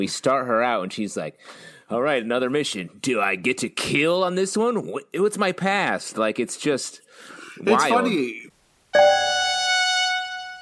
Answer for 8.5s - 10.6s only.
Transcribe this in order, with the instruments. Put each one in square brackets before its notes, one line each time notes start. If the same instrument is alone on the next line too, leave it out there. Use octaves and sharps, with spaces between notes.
[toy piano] D5 G5 [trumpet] F#5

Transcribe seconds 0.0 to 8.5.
we start her out? And she's like, all right, another mission. Do I get to kill on this one? What's my past? Like it's just. It's wild. funny